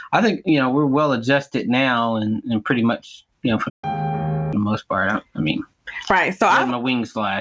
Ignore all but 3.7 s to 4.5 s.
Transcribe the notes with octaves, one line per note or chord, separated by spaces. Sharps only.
D#2 D#3 G#3 G5
D#2 D#3 G#3